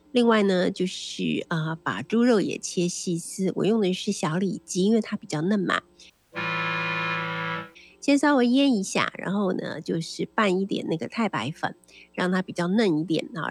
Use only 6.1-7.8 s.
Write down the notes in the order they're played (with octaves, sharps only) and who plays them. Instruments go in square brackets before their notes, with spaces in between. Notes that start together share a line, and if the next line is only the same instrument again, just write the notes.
[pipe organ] A2 E3 G3 F4